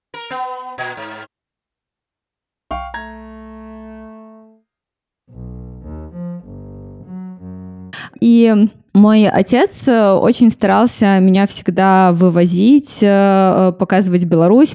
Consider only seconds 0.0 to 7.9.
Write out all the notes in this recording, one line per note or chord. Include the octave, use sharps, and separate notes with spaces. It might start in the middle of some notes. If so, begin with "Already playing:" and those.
A#4
B3
A#2
G#2
B1 F5 G5 C#6
A3 A#5 G#6
B1
D#2
F3
G1
F#3
F#2